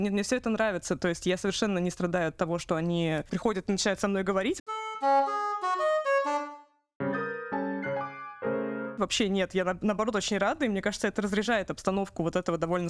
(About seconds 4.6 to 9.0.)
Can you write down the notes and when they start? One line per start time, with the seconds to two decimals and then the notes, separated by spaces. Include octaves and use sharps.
4.68 A4
5.02 C#4
5.27 G#4
5.62 F#4
5.79 D#5
6.05 C#5
6.26 D4
7.00 C#3 G3 C4
7.13 A#4 B4 D#6 G6 A6
7.52 G3 C#4 A4 G#5 A5
7.83 C#3 C#4 F#6 C7
7.96 G#5 D6
8.42 C#3 A3 G#4 A#4 C5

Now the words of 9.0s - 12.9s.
Вообще нет, я наоборот очень рада, и мне кажется, это разряжает обстановку вот этого довольно